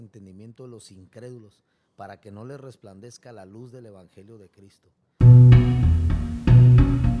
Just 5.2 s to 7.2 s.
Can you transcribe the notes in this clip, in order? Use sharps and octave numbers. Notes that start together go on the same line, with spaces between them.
B2
B3
E2
A#3
B2
C#4
A#3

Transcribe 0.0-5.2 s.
entendimiento de los incrédulos para que no les resplandezca la luz del Evangelio de Cristo.